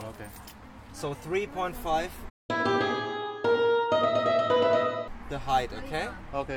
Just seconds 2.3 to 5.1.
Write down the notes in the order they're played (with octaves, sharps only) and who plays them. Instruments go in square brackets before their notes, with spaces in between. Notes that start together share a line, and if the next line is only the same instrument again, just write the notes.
[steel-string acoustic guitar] E4
G4
G#4
A#4
D#5
E5
D#5
E5
D#5
B4
E5
D#5